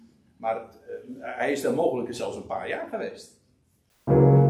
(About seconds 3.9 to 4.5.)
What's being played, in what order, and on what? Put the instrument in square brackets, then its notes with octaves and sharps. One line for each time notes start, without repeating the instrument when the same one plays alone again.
[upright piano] C#2 C#3 F#3 A#3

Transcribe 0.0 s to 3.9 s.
Maar uh, hij is daar mogelijk zelfs een paar jaar geweest.